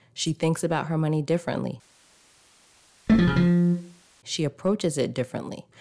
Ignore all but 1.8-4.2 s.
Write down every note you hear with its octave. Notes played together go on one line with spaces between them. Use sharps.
A3
F3
C#3
F3